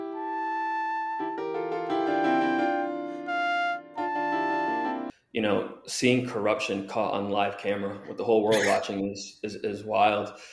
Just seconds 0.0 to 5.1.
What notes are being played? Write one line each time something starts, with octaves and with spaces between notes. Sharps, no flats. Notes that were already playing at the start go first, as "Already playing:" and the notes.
Already playing: E4 G4
A5
E4 G4
G4 A#4
F4 A4
F4 A4
E4 G4 G5
D4 F4
C4 E4
C4 E4
D4 F4
F5
D4 F4 A5
D4 F4
E4 G4
D4 F4
A#3 D4
C4 E4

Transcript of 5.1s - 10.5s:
you know, seeing corruption caught on live camera with the whole world watching is, is, is wild.